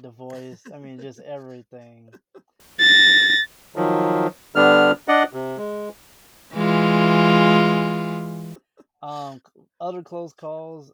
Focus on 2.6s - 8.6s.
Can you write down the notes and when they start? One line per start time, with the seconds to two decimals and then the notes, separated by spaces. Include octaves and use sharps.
2.80 A6 A#6
3.76 D#3 F3 F#3
4.56 D3 G3 B3 D4 F6
5.08 D4 D5 D#5 F#5
5.33 C3
5.57 G#3
6.54 E3 G#3 F4